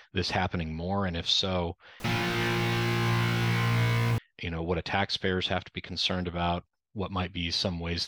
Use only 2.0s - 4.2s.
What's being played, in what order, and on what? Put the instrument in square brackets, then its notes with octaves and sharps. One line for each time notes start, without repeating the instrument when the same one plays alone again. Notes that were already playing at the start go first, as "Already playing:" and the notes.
[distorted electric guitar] A#2 F3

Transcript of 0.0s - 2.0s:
this happening more? And if so,